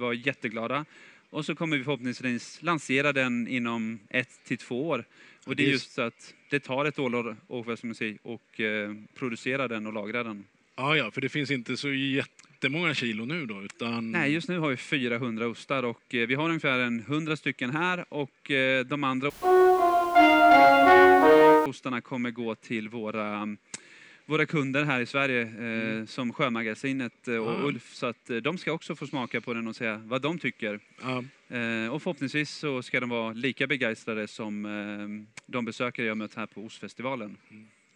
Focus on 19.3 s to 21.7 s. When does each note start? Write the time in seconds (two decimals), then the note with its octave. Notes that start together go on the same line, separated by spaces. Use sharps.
19.43 F#4
19.79 F4
20.15 D#4 F5
20.50 C#4 F5
20.85 C#4 F#4
21.22 D#4 A#4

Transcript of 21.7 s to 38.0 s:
ostarna kommer gå till våra våra kunder här i Sverige eh, som Sjömagasinet och Ah. Ulf så att de ska också få smaka på den och säga vad de tycker. Ja, Eh, och förhoppningsvis så ska de vara lika begeistrade som eh, de besökare jag mött här på Ostfestivalen.